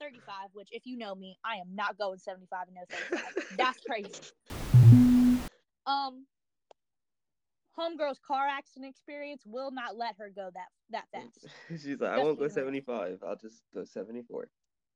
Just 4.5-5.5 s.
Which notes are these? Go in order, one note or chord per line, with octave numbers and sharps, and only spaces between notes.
B2
A#2
B3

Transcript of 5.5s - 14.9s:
Um homegirl's car accident experience will not let her go that that fast. She's like, I won't go 75. I'll just go 74.